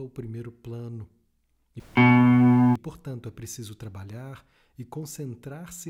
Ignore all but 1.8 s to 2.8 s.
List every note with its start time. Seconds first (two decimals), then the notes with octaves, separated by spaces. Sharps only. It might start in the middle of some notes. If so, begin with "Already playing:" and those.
1.97 B2